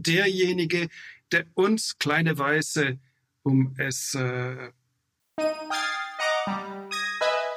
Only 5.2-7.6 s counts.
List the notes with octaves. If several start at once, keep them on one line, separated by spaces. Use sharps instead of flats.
D#4 D#7
G5 D#6 F6 G#6 A6 C7
D#5 F#5 A#5 D6 D#6
G3
D#6 G#6 A#6
B4 D#5 E5 G#5